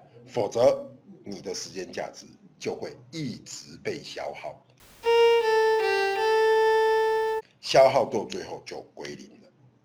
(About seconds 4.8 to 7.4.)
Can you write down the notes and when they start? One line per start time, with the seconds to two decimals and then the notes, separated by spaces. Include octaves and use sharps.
5.04 A#4
5.42 A4
5.81 G4
6.18 A4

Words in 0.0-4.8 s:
否则你的时间价值就会一直被消耗，